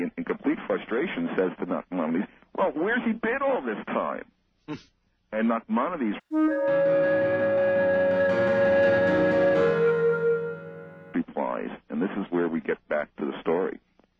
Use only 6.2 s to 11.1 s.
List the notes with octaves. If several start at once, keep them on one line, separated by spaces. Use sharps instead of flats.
D#4
C#5
C#3 E3
B2 D#3
G#2 B2
G#2 B2
G#2 B2 C#5
G#2
F#2
G#2
F#2
F#2 A#2
F#2 A#2
G#2
F#2 A#2
D#3 F#3
F#3 A#3
E3 G#3 A#4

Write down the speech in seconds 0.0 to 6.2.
in, in complete frustration, says to Nachmanides, well, where's he been all this time? and Nachmanides